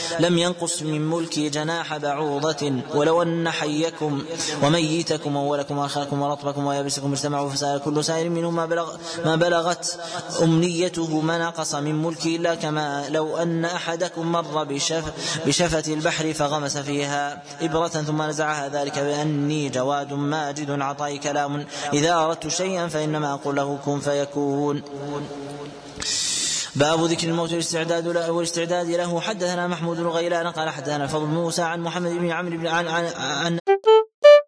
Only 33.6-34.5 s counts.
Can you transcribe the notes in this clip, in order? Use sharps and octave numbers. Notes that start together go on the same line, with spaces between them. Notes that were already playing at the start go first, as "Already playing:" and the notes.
G4
A4
D5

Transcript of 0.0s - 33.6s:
لم ينقص من ملكي جناح بعوضة ولو أن حيكم وميتكم وأولكم وآخركم ورطبكم ويابسكم اجتمعوا فسأل كل سائر منهم ما بلغ ما بلغت أمنيته ما نقص من ملكي إلا كما لو أن أحدكم مر بشف بشفة البحر فغمس فيها إبرة ثم نزعها ذلك بأني جواد ماجد عطائي كلام. إذا أردت شيئا فإنما أقول له كن فيكون. باب ذكر الموت والاستعداد له والاستعداد له. حدثنا محمود بن غيلان قال حدثنا الفضل موسى عن محمد بن عمرو بن عن, عن,